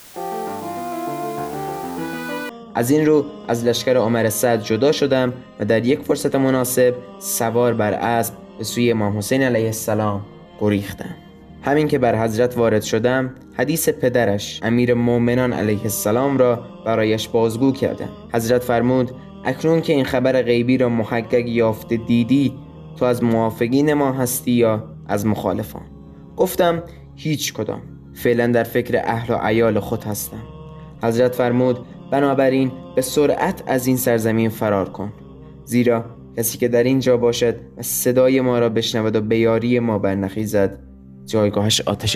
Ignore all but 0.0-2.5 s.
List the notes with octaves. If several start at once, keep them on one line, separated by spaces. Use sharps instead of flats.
F3 G4
A3
G2
E3 F4
B3
E4
D3
A3
D2
D3 G4
F3
F2
E3 B4
B3
D4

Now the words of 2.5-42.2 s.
از این رو از لشکر عمر سعد جدا شدم و در یک فرصت مناسب سوار بر اسب به سوی امام حسین علیه السلام گریختم. همین که بر حضرت وارد شدم حدیث پدرش امیر مؤمنان علیه السلام را برایش بازگو کردم. حضرت فرمود اکنون که این خبر غیبی را محقق یافته دیدی تو از موافقین ما هستی یا از مخالفان؟ گفتم هیچ کدام. فعلا در فکر اهل و عیال خود هستم. حضرت فرمود بنابراین به سرعت از این سرزمین فرار کن. زیرا کسی که در اینجا باشد و صدای ما را بشنود و به یاری ما برنخیزد جایگاهش آتش